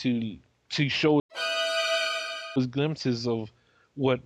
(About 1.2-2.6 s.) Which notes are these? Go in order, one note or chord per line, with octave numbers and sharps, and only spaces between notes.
E5 D#6 F#6 G6 D7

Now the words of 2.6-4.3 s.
us glimpses of what